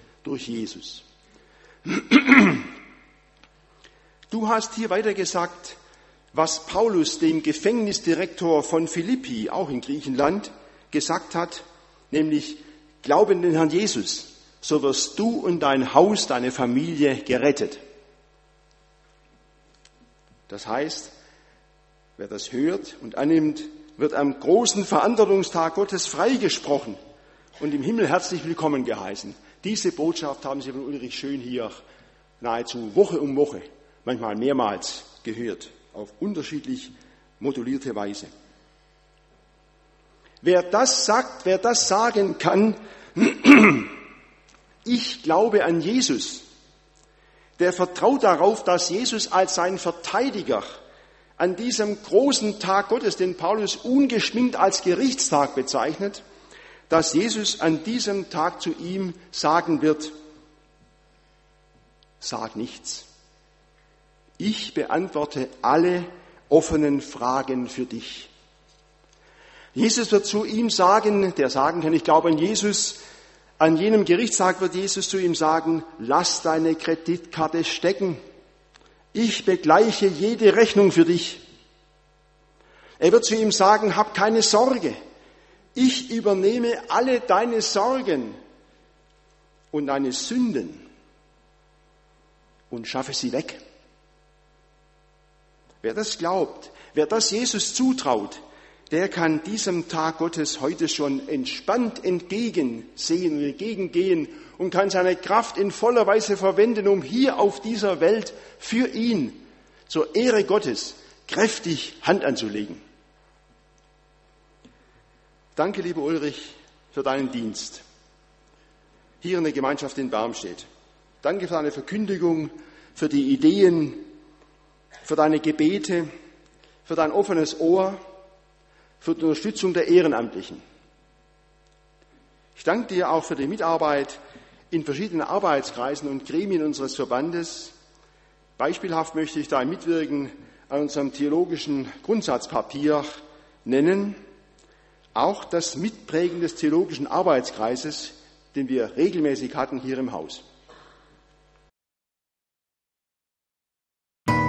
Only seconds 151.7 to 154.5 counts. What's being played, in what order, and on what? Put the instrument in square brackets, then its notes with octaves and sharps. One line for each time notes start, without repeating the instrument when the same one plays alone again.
[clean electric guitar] D#2 A#2 D#3 [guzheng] B4